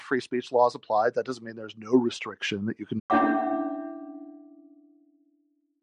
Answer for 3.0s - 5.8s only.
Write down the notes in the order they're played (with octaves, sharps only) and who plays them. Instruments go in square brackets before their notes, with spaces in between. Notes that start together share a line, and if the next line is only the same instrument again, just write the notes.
[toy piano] C#4 D4 E4 E5 F#5 D6